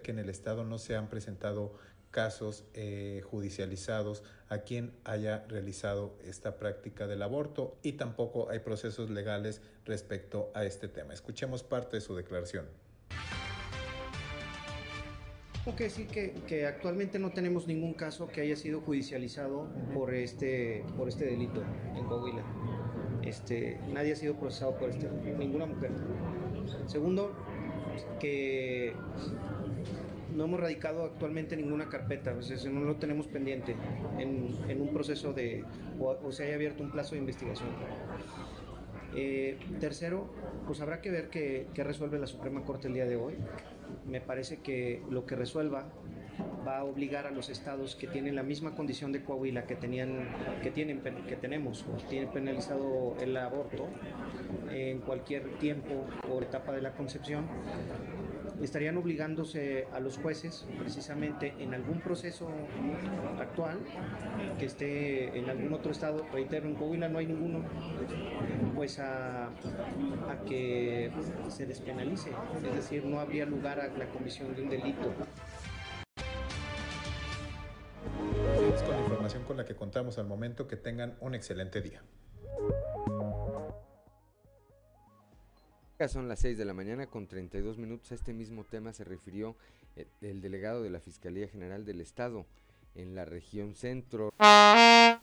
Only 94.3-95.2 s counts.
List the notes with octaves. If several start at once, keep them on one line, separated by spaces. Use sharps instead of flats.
G#3
A#3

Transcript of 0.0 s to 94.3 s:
que en el estado no se han presentado casos eh, judicializados a quien haya realizado esta práctica del aborto y tampoco hay procesos legales respecto a este tema. Escuchemos parte de su declaración. Tengo que decir que, que, actualmente no tenemos ningún caso que haya sido judicializado por este, por este delito en Coahuila. Este, nadie ha sido procesado por este, ninguna mujer. Segundo, que no hemos radicado actualmente ninguna carpeta, o no lo tenemos pendiente en, un proceso de, o, se haya abierto un plazo de investigación. Eh, tercero, pues habrá que ver qué, resuelve la Suprema Corte el día de hoy. Me parece que lo que resuelva va a obligar a los estados que tienen la misma condición de Coahuila que tenían que tienen que tenemos o tienen penalizado el aborto en cualquier tiempo o etapa de la concepción estarían obligándose a los jueces, precisamente en algún proceso actual que esté en algún otro estado, reitero, en Coahuila no hay ninguno, pues a, a que se despenalice, es decir, no habría lugar a la comisión de un delito. Es con la información con la que contamos al momento. Que tengan un excelente día. Son las 6 de la mañana con 32 minutos. A este mismo tema se refirió el, el, delegado de la Fiscalía General del Estado en la región centro,